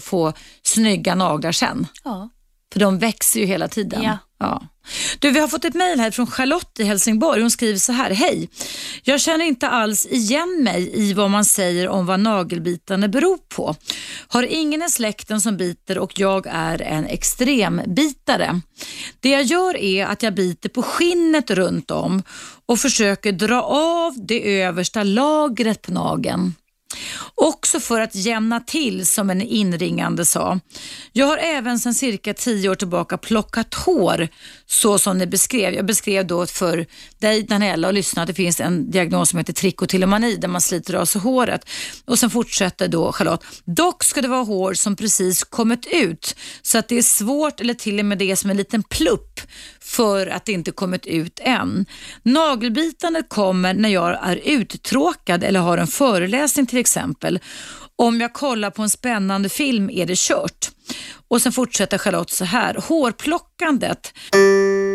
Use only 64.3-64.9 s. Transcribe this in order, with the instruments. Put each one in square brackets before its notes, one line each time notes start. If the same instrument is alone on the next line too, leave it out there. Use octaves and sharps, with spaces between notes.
[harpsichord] G3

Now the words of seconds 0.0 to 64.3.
få snygga naglar sen. Ja. För de växer ju hela tiden. Ja. Ja. Du, vi har fått ett mejl här från Charlotte i Helsingborg. Hon skriver så här. Hej! Jag känner inte alls igen mig i vad man säger om vad nagelbitande beror på. Har ingen i släkten som biter och jag är en extrembitare. Det jag gör är att jag biter på skinnet runt om och försöker dra av det översta lagret på nageln. Också för att jämna till som en inringande sa. Jag har även sedan cirka tio år tillbaka plockat hår så som ni beskrev. Jag beskrev då för dig Daniela och lyssna att det finns en diagnos som heter trikotillomani där man sliter av sig håret. Och sen fortsätter då Charlotte. Dock ska det vara hår som precis kommit ut så att det är svårt eller till och med det som en liten plupp för att det inte kommit ut än. Nagelbitandet kommer när jag är uttråkad eller har en föreläsning till exempel. Om jag kollar på en spännande film är det kört. Och sen fortsätter Charlotte så här. Hårplockandet